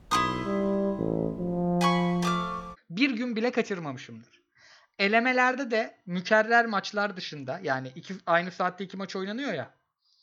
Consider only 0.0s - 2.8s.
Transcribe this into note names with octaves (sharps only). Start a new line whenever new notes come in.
B1 E4 C6 D#6
G3
A1
F3
G#5 B5 C#6
A3 D6 F6